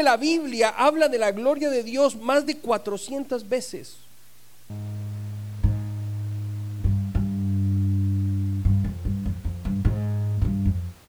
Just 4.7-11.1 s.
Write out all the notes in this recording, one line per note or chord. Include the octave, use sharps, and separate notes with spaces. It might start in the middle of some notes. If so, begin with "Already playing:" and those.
Already playing: G#2
G#2
G2
G2
G2
F2
G2
F2
F2
G2
G#2
G#2
G2
F2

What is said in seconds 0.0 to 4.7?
La Biblia habla de la gloria de Dios más de 400 veces.